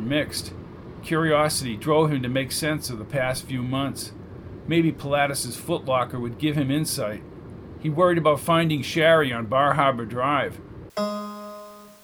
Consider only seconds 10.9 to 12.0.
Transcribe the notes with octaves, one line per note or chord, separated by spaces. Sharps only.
G#3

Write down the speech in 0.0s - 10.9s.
mixed. Curiosity drove him to make sense of the past few months. Maybe Pilatus's footlocker would give him insight. He worried about finding Shari on Bar Harbor Drive.